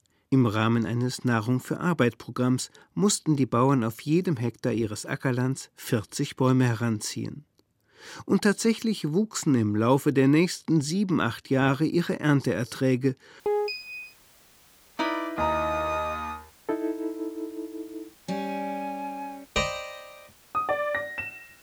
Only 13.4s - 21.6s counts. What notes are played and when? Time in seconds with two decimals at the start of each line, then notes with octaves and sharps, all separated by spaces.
13.46 G#4
13.68 D#7
14.99 D#4 E4 B4 D5
15.38 D#2 D#5 A#5 D#6
16.69 D#4 E4 A4
18.28 G3 C#4 G#5
19.56 C5 D5 D#5 G5 A#5 B5
20.55 D#6
20.69 D5
20.95 A#6
21.18 E7